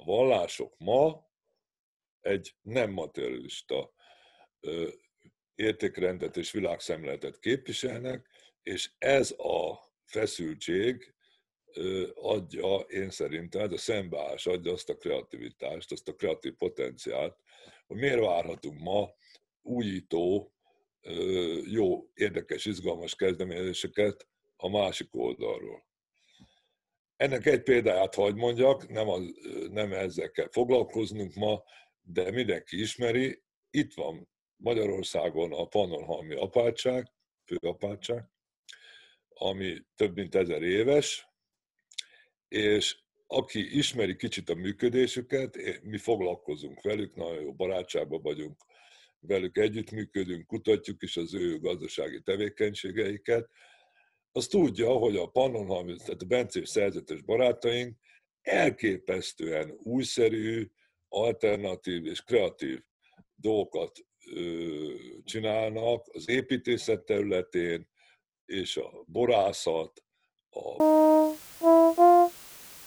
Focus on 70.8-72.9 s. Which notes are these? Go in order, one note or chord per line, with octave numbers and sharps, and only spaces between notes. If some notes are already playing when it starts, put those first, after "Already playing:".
Already playing: D#4
E4
F4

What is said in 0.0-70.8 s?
vallások ma egy nem materialista értékrendet és világszemletet képviselnek, és ez a feszültség adja, én szerintem, ez a szembeállás adja azt a kreativitást, azt a kreatív potenciált, hogy miért várhatunk ma újító, jó, érdekes, izgalmas kezdeményezéseket a másik oldalról. Ennek egy példáját hagy mondjak, nem, az, nem ezzel kell foglalkoznunk ma, de mindenki ismeri, itt van Magyarországon a Pannonhalmi apátság, főapátság, ami több mint ezer éves, és aki ismeri kicsit a működésüket, mi foglalkozunk velük, nagyon jó barátságban vagyunk, velük együttműködünk, kutatjuk is az ő gazdasági tevékenységeiket, az tudja, hogy a Pannonhalmi, tehát a Bencés szerzetes barátaink elképesztően újszerű, alternatív és kreatív dolgokat csinálnak az építészet területén, és a borászat, a